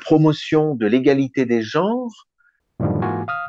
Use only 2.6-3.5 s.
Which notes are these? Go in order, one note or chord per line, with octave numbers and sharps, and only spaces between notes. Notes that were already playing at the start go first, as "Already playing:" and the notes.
F#2 A2 D3 D#3 F3 G3
G#2 E3 A#3 F4 F#4 G#5
F5 D#6 F6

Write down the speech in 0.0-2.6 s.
promotion de l'égalité des genres